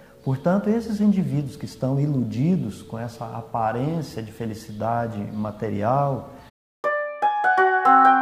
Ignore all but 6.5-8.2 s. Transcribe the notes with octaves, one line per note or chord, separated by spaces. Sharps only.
D5
G#5
F#5
F#4
C4
G5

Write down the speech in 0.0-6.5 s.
Portanto, esses indivíduos que estão iludidos com essa aparência de felicidade material,